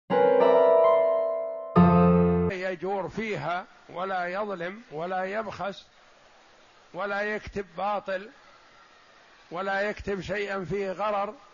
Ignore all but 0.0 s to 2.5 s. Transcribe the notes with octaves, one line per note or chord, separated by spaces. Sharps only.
C4 C#4 A#4 B4
D5 E5 A#5 B5 E6
C6
F2 F3 A4 D#6